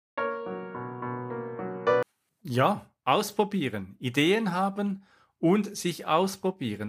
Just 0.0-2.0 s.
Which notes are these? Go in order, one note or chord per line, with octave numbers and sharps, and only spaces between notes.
A#3 A#4 C#5
F#3
B2
B2
A#3
F#3
B2 B4 D5